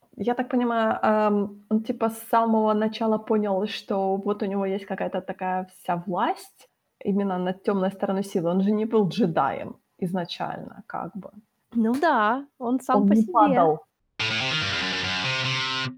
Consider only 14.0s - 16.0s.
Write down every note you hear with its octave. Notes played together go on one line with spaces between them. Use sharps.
A2
A2
C3
D#3
G2
E2
F#2
F#2
F#2
C3
C3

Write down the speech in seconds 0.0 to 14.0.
я так понимаю, эм, он типа с самого начала понял, что вот у него есть какая-то такая вся власть именно над темной стороной силы. Он же не был джедаем изначально, как бы. Ну да, он сам он по не себе. падал.